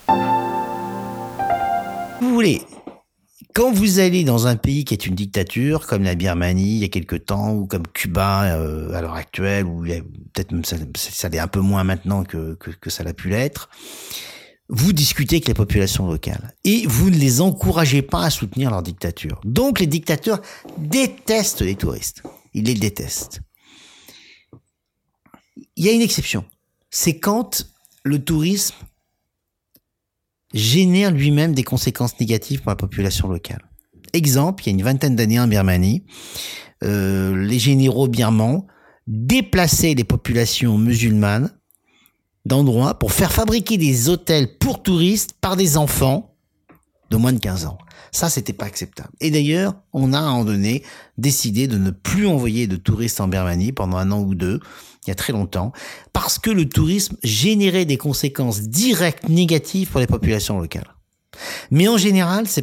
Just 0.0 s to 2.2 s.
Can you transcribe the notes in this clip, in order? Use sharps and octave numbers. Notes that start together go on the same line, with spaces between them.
A#2 G3 C4 A5
G5
F5
G5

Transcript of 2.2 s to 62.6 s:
vous voulez, quand vous allez dans un pays qui est une dictature, comme la Birmanie il y a quelque temps, ou comme Cuba euh, à l'heure actuelle, ou peut-être même ça, l'est un peu moins maintenant que, que, que ça l'a pu l'être, vous discutez avec les populations locales et vous ne les encouragez pas à soutenir leur dictature. Donc les dictateurs détestent les touristes. Ils les détestent. Il y a une exception. C'est quand le tourisme génère lui-même des conséquences négatives pour la population locale. Exemple, il y a une vingtaine d'années en Birmanie, euh, les généraux birmans déplaçaient les populations musulmanes d'endroits pour faire fabriquer des hôtels pour touristes par des enfants de moins de 15 ans. Ça, c'était pas acceptable. Et d'ailleurs, on a à un moment donné décidé de ne plus envoyer de touristes en Birmanie pendant un an ou deux, il y a très longtemps, parce que le tourisme générait des conséquences directes négatives pour les populations locales. Mais en général, c'est